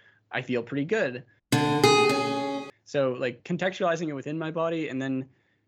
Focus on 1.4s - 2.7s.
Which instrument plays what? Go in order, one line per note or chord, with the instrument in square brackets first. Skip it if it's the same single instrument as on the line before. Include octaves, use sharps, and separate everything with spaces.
[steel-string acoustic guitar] D3
G#4
C#4